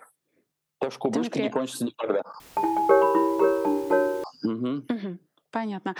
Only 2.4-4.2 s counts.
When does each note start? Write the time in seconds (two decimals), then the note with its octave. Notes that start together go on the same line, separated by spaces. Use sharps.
2.57 A5
2.63 E4 G#5
2.77 G#5
2.89 G4 A#4 C#5 G#5
3.02 B5
3.15 E4 B5
3.39 G4 A#4 C#5 A#5
3.65 D4 A5
3.90 F#4 A#4 C#5 A5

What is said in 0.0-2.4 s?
Так что кубышка Дмитрий... не кончится никогда.